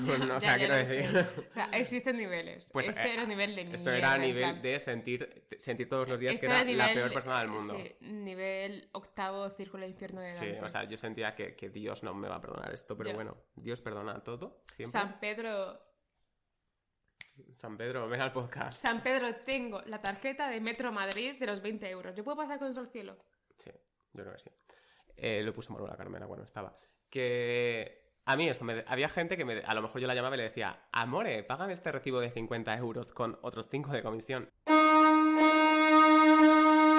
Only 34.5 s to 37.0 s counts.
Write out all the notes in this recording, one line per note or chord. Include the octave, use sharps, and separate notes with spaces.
D#4
D#4
D#4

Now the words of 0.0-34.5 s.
no, o sea, ya quiero decir... sé. O sea, existen niveles. Pues, eh, era nivel de Esto era a mierda, nivel plan, de sentir, sentir todos los días esto que era era la peor persona del mundo. Sí, nivel octavo círculo de infierno de Sí, Dante. o sea, yo sentía que, que Dios no me va a perdonar esto, pero bueno, Dios perdona todo, siempre. San Pedro, San Pedro, ven al podcast. San Pedro, tengo la tarjeta de Metro Madrid de los 20 euros. ¿Yo puedo pasar con eso al cielo? Sí, yo creo que sí. Eh, lo puso Manuela Carmena cuando estaba. Que a mí eso, me- había gente que me, a lo mejor yo la llamaba y le decía, Amore, págame este recibo de 50 euros con otros 5 de comisión.